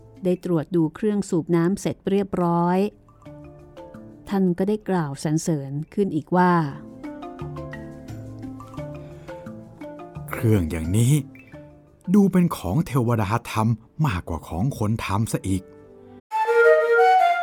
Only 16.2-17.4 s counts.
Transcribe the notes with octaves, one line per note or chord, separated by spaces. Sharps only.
A5
A#4
D#5
A#4
F#5
F5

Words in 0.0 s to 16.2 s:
ได้ตรวจดูเครื่องสูบน้ำเสร็จเรียบร้อยท่านก็ได้กล่าวสรรเสริญขึ้นอีกว่าเครื่องอย่างนี้ดูเป็นของเทวดาทำมมากกว่าของคนทำซะอีก